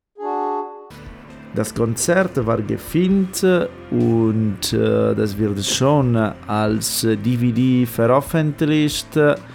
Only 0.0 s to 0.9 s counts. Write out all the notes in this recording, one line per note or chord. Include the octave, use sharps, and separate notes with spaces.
D4 F#4 G#4